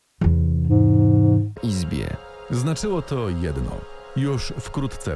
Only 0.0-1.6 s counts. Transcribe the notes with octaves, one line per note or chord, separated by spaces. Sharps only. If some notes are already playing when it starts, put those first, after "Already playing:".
E2 C3
G#2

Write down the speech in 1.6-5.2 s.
Izbie. Znaczyło to jedno. Już wkrótce